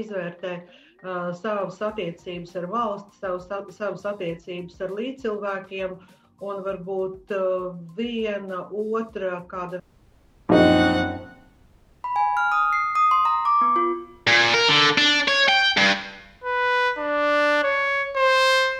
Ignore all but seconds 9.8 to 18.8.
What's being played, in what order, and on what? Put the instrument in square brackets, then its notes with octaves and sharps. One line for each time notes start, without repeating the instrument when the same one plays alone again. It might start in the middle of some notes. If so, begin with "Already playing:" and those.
[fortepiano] A#1 D#4 [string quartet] F#2 C4 F#5
[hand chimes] B5
G#5
F6
D#6
C7
D#6
C6
A#5
D6
B3
F4
[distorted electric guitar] A#2
A#4
D3
D4
C#5
G5
G2
[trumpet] B4
D4
C#5
C5